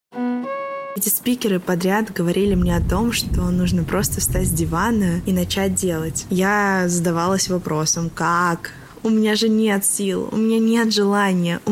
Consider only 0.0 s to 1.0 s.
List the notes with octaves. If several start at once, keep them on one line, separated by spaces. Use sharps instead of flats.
B3
C#5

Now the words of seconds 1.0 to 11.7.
эти спикеры подряд говорили мне о том, что нужно просто встать с дивана и начать делать. Я задавалась вопросом, как? У меня же нет сил, у меня нет желания, у